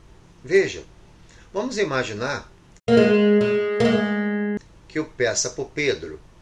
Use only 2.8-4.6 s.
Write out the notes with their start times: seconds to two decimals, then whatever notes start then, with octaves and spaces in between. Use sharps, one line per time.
2.88 A#3
2.97 G#3
3.41 G#3
3.80 A#3
3.85 G#3